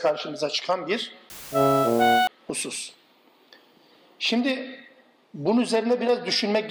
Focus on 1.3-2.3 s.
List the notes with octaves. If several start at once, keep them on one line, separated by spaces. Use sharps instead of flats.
C#3 E5
A#2
F#5